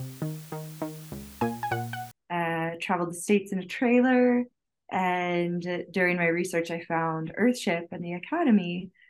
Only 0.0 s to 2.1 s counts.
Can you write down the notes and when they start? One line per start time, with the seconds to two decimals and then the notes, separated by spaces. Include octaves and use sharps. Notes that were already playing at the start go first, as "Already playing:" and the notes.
Already playing: C3
0.22 D#3
0.52 D#3
0.82 D#3
1.12 C#2
1.41 A#2 G#5
1.63 G#5
1.71 A#2 F#5
1.93 F#5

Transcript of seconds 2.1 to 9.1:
uh, traveled the States in a trailer and during my research, I found Earthship and the Academy.